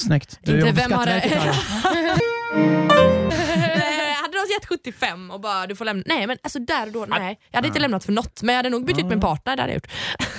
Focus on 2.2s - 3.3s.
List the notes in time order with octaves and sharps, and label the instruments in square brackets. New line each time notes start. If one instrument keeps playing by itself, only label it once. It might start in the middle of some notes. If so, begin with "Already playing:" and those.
Already playing: [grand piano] A#4
[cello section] D3 F3 G#3 D#4
[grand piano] D5
[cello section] F2 C3 F3 G#3 [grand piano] C5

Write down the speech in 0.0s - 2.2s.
Snyggt. Du Inte vem. Nej,